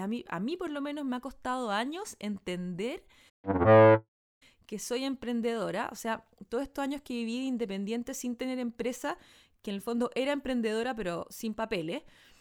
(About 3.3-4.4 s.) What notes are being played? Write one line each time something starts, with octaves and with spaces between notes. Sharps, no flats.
G2
F#2
F2
A2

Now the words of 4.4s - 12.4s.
que soy emprendedora, o sea, todos estos años que viví independiente sin tener empresa, que en el fondo era emprendedora pero sin papeles,